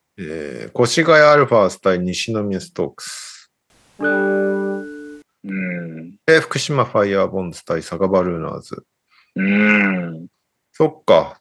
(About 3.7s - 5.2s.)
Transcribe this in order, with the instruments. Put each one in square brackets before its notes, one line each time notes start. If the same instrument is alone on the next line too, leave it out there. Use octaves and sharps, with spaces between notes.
[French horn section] G3 [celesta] D4 A4 F#6